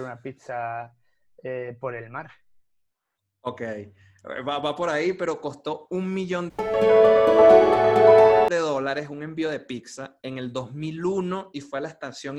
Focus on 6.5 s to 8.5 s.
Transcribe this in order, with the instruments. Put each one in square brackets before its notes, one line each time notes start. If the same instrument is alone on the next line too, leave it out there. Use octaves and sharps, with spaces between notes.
[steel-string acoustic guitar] A3 [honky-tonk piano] A4
[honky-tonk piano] C#5
[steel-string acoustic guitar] A3
[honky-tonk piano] B4
[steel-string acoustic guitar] A3 [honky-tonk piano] D5
[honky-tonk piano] C#5
[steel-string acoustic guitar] E4 [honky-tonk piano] B4
[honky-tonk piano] A4
[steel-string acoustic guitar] A3 [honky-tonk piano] F#4
[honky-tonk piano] G#4
[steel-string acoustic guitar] A2 [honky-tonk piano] A4
[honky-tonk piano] E5
[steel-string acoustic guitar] A3 [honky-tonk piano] F#5
[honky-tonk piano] B5
[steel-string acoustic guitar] C#4 [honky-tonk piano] A5
[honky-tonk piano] C#5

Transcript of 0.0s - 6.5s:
una pizza eh, por el mar. Ok, va, va, por ahí, pero costó un millón